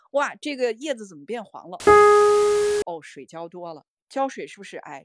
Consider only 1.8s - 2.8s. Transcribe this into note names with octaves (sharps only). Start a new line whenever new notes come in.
G#4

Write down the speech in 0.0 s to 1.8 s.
哇，这个叶子怎么变黄了？